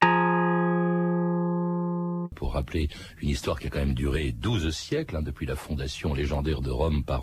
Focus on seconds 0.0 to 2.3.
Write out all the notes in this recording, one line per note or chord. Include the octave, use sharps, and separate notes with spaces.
F3 G#4 A#5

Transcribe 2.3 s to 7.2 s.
pour rappeler une histoire qui a quand même duré 12 siècles, hein, depuis la fondation légendaire de Rome par